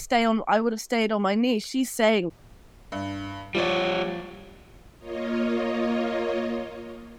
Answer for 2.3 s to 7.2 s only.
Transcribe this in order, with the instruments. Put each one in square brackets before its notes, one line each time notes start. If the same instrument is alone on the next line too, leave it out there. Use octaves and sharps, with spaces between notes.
[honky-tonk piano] G2
[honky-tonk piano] F3 D5 [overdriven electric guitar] G3 C#5
[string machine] A#3 F4 C#5 D#5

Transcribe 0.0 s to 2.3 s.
stay on, I would have stayed on my knees. She's saying